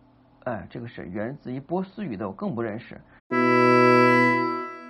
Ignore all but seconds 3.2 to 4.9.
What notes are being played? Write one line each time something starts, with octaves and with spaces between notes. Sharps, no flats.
B2 E4